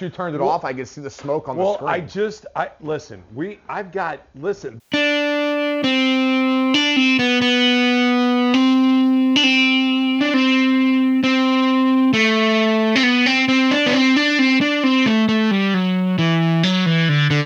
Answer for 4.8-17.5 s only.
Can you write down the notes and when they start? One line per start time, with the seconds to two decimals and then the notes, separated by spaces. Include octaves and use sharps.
4.94 D4
5.84 C4
6.74 D4
6.96 C4
7.19 B3
7.42 B3
8.54 C4
9.36 D4
9.43 C4
10.21 D4
10.34 C4
11.24 C4
12.14 A3
12.96 C4
13.03 B3
13.26 C4
13.48 C4
13.71 D4
13.86 B3
13.93 C4
14.16 D4
14.39 C4
14.61 D4
14.84 C4
15.06 A3
15.29 A3
15.51 G3
15.74 F#3
16.19 E3
16.63 F#3
16.86 E3
17.09 D3
17.31 D3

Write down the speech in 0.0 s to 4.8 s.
you turned it Well- off, I could see the smoke on the screen. Well. I just, I listen. We, I've got, listen.